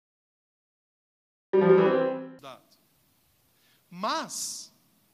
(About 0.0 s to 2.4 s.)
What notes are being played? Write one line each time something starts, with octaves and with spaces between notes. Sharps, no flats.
G3
F3
G3
E3
C4